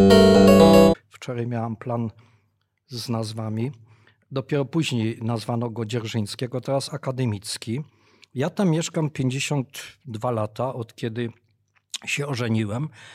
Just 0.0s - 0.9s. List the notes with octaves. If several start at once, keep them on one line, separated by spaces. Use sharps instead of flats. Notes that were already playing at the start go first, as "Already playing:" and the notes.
Already playing: G2
A3 A#4
G2
C#5
E3
C#5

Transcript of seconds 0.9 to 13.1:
wczoraj miałam plan z nazwami. Dopiero później nazwano go Dzierżyńskiego, teraz akademicki. Ja tam mieszkam 52 lata, od kiedy się ożeniłem,